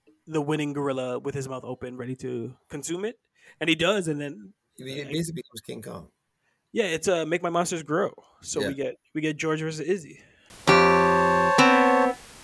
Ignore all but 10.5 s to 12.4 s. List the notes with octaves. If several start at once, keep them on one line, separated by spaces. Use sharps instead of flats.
F2 G4 C5 C#5 A5
B3 C4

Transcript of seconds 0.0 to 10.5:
the winning gorilla with his mouth open, ready to consume it, and he does, and then he basically becomes King Kong. yeah, it's uh make my monsters grow. So Yeah. we get we get George versus Lizzie.